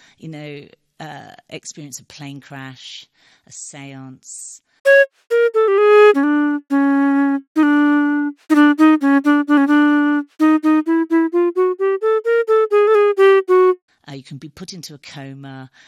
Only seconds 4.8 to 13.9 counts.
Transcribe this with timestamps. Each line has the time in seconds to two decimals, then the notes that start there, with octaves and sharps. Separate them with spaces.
4.85 C#5
5.31 A#4
5.54 A4
5.68 G4
5.78 G#4
6.15 C#4
6.23 D4
6.70 C#4
7.56 D#4
7.63 D4
8.50 D#4
8.55 D4
8.78 D#4
9.01 C#4
9.25 D4
9.48 D4
9.57 C#4
9.68 D4
10.40 D#4
10.63 D#4
10.86 E4
11.10 E4
11.33 F4
11.56 F#4
11.79 G4
12.01 A4
12.25 A#4
12.48 A4
12.71 G#4
12.87 A4
12.95 G#4
13.17 G4
13.48 F#4